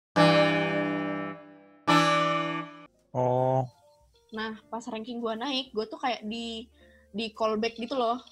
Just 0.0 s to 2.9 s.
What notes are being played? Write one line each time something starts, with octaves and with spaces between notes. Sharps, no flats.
G2 E3
E3 D4 E4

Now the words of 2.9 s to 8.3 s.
Oh, nah pas ranking gue naik gue tuh kayak di di callback gitu loh.